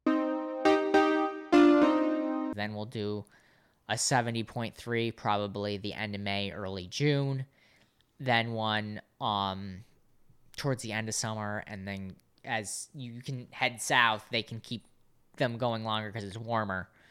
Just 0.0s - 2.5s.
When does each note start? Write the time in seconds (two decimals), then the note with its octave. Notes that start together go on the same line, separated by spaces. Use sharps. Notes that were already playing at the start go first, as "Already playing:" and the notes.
0.06 C4 D#4
0.65 D#4 G4
0.94 D#4 G4
1.52 D4 F4
1.82 C4 D#4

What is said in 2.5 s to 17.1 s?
Then we'll do a seventy point three, probably the end of May, early June. Then one um towards the end of summer, and then as you can head south, they can keep them going longer because it's warmer.